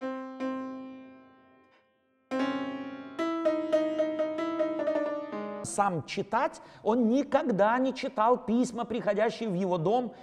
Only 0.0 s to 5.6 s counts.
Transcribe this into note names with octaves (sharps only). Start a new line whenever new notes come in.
C4
C4
C4
C#4
E4
D#4
D#4
D#4
D#4
E4
D#4
D4
D#4
D4
D4
G#3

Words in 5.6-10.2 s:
сам читать, он никогда не читал письма, приходящие в его дом